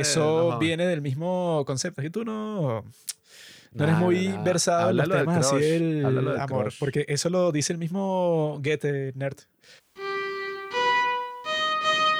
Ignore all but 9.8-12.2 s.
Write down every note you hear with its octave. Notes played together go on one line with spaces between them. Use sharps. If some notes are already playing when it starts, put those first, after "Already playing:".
G4
B4
D#5
D#5